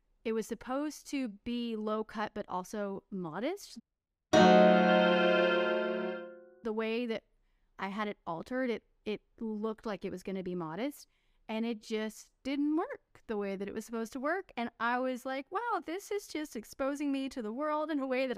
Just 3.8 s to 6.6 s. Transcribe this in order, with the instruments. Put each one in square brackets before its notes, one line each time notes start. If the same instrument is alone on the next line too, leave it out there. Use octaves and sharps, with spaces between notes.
[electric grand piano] F#3 A3 D#5 [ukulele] D#4 [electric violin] F4 C5 [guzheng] F#4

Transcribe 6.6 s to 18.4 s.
The way that I had it altered, it it looked like it was going to be modest and it just didn't work the way that it was supposed to work and I was like, "Wow, this is just exposing me to the world in a way that